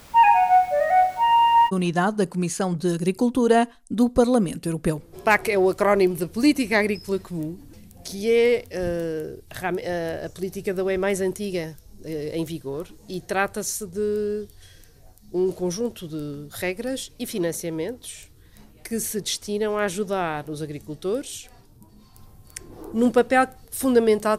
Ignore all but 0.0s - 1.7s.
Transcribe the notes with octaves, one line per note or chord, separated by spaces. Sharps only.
A#5
G#5
F#5
F#5
D5
D#5
F#5
A#5